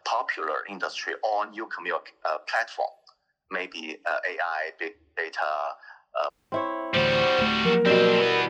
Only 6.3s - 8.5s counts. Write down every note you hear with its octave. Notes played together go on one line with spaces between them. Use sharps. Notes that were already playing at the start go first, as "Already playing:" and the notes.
C4 E4 C#5
A1 D2 G3 F#4 C5
D1 A3
F3 F#3 A#3 A#4
B2 G3 C4 D4
E3 B3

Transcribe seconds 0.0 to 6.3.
popular industry on UCommune uh, platform. Maybe uh, AI, big data, uh,